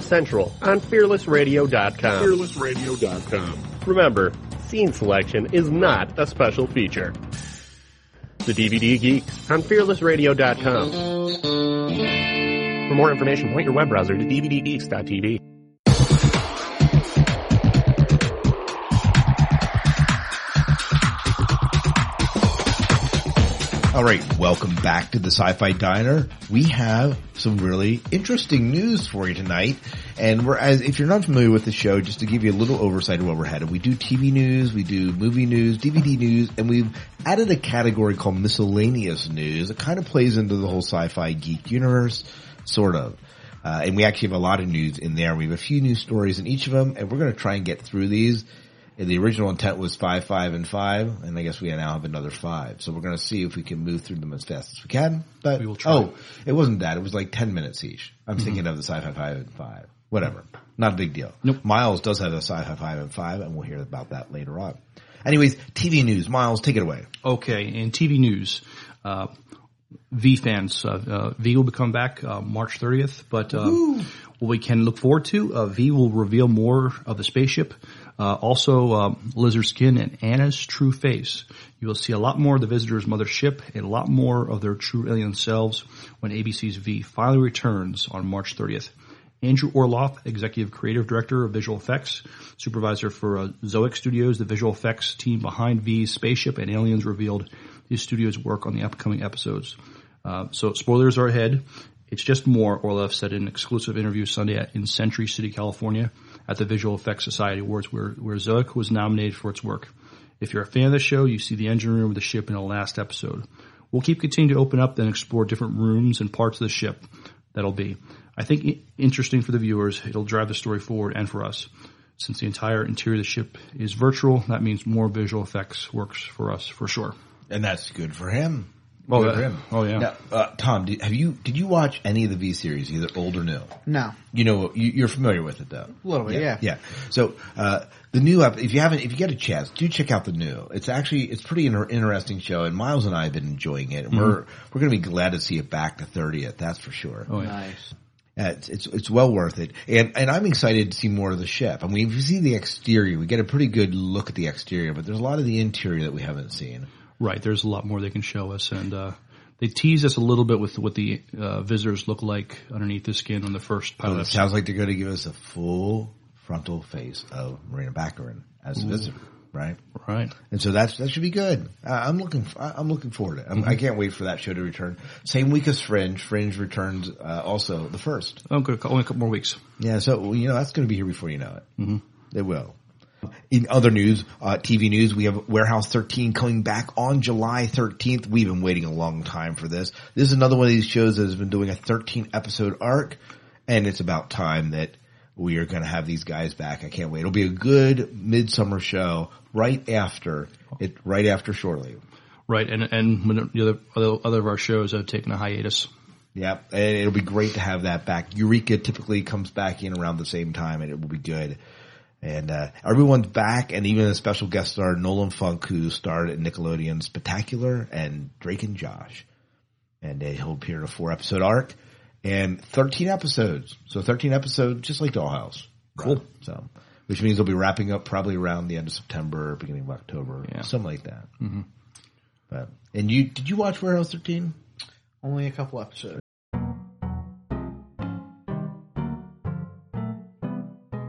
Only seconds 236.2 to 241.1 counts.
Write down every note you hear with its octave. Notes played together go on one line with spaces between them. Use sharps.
E2 B2 F#3 A#3
E2 B2 F#3
C2 C3 F3 G#3
G#2 F3 G#3 C#4
C3 D#3 G3
D2 D3 F#3 A#3
G2 D3 F3
A#2 F#3 A3
C3 E3 G3 B3
B2 G#3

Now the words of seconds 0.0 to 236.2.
Central on FearlessRadio.com. FearlessRadio.com. Remember, scene selection is not a special feature. The DVD Geeks on FearlessRadio.com. For more information, point your web browser to DVDGeeks.tv. All right. Welcome back to the Sci-Fi Diner. We have some really interesting news for you tonight. And we're, as, if you're not familiar with the show, just to give you a little oversight of where we're headed, we do TV news, we do movie news, DVD news, and we've added a category called miscellaneous news. It kind of plays into the whole sci-fi geek universe, sort of. Uh, and we actually have a lot of news in there. We have a few news stories in each of them, and we're going to try and get through these. The original intent was five, five, and five, and I guess we now have another five. So we're going to see if we can move through them as fast as we can. But We will try. oh, it wasn't that. It was like ten minutes each. I'm thinking of the sci-fi five and five. Whatever, not a big deal. Nope. Miles does have a sci-fi five and five, and we'll hear about that later on. Anyways, TV news. Miles, take it away. Okay, in TV news, uh, V fans, uh, uh, V will coming back uh, March 30th, but uh, what we can look forward to, uh, V will reveal more of the spaceship. Uh, also, um, Lizard Skin and Anna's true face. You will see a lot more of the visitor's mothership and a lot more of their true alien selves when ABC's V finally returns on March 30th. Andrew Orloff, Executive Creative Director of Visual Effects, Supervisor for uh, Zoic Studios, the visual effects team behind V's spaceship and aliens revealed his studio's work on the upcoming episodes. Uh, so spoilers are ahead. It's just more, Orloff said in an exclusive interview Sunday at, in Century City, California at the Visual Effects Society Awards where, where Zoic was nominated for its work. If you're a fan of the show, you see the engine room of the ship in the last episode. We'll keep continuing to open up and explore different rooms and parts of the ship that'll be. I think interesting for the viewers. It'll drive the story forward and for us. Since the entire interior of the ship is virtual, that means more visual effects works for us for sure. And that's good for him. Oh, Good yeah. him. Oh, yeah. Now, uh, Tom, did, have you did you watch any of the V series, either old or new? No. You know, you, you're familiar with it though. A little bit, yeah. Yeah. So uh, the new up, if you haven't, if you get a chance, do check out the new. It's actually it's pretty inter- interesting show, and Miles and I have been enjoying it. And We're we're going to be glad to see it back to thirtieth. That's for sure. Oh, yeah. Nice. Uh, It's, it's it's well worth it, and and I'm excited to see more of the ship. I mean, if you see the exterior, we get a pretty good look at the exterior, but there's a lot of the interior that we haven't seen. Right. There's a lot more they can show us, and uh, they tease us a little bit with what the uh, visitors look like underneath the skin on the first pilot. Well, it sounds like they're going to give us a full frontal face of Morena Baccarin as a visitor, right? Right. And so that's that should be good. Uh, I'm looking I- I'm looking forward to it. I'm, I can't wait for that show to return. Same week as Fringe. Fringe returns uh, also the first. Oh, good. Only a couple more weeks. Yeah, so you know that's going to be here before you know it. Mm-hmm. It will. In other news, uh, TV news, we have Warehouse 13 coming back on July 13th. We've been waiting a long time for this. This is another one of these shows that has been doing a 13 episode arc, and it's about time that we are going to have these guys back. I can't wait. It'll be a good midsummer show right after it, right after Shore Leave. Right. And and when the other other, other of our shows have taken a hiatus. Yeah, and it'll be great to have that back. Eureka typically comes back in around the same time, and it will be good. And uh, everyone's back, and even a special guest star, Nolan Funk, who starred in Nickelodeon Spectacular and Drake and Josh. And uh, he'll appear in a four episode arc and 13 episodes. So 13 episodes, just like Dollhouse. Cool. So, which means they'll be wrapping up probably around the end of September, beginning of October, Yeah. something like that. Mm-hmm. But, and you, did you watch Warehouse 13? Only a couple episodes.